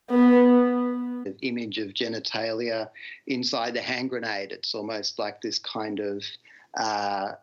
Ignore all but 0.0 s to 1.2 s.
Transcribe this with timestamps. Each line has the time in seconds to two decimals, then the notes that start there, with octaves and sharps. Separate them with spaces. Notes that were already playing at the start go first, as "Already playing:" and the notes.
0.10 B3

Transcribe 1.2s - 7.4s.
of image of genitalia inside the hand grenade. It's almost like this kind of, uh,